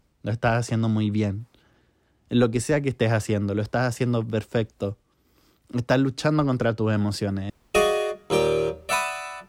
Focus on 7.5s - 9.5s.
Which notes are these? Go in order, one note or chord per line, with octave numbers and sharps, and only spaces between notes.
F#4 G#4 D5 D#5 F5 G#5
D#2 A#2 G4 G5
D5 E5 F#5 A5 B5 D#6